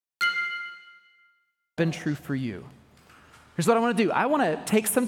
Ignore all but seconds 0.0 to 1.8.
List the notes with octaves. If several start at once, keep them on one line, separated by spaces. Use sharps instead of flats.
F6 C7 F#7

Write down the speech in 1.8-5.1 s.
been true for you? Here's what I want to do I want to take some